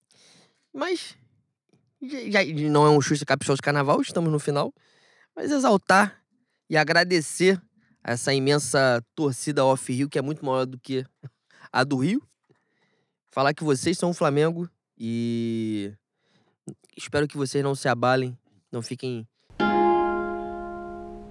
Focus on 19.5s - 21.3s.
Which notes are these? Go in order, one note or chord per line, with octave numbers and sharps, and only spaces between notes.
G#3 F4